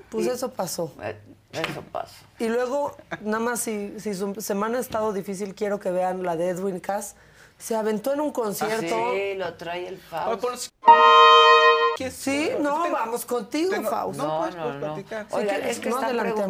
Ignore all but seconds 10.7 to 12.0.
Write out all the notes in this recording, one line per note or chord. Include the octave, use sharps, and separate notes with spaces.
A#4 D#5 A#5 C6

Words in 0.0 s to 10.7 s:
Pues eso pasó. Eso pasó. Y luego, nada más si, si su semana ha estado difícil, quiero que vean la de Edwin Cass. Se aventó en un concierto. Ah, Sí, lo trae el Fausto.